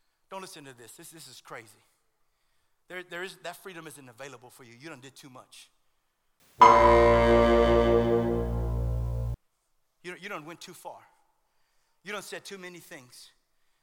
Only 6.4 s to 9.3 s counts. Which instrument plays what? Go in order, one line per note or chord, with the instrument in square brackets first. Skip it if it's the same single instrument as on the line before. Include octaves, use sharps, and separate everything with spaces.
[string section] A#1 [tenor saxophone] A#2 [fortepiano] C6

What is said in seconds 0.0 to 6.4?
Don't listen to this. This, this is crazy. There, there is, that freedom isn't available for you. You don't did too much.